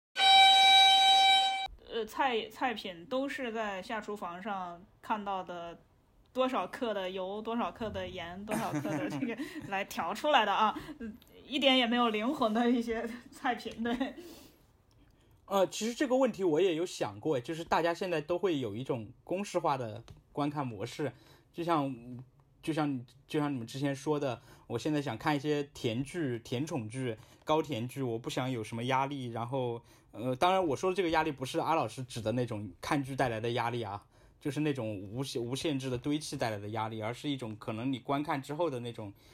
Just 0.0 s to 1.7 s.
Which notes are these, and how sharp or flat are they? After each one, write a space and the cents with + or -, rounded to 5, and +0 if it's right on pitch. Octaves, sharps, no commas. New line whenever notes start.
G5 -25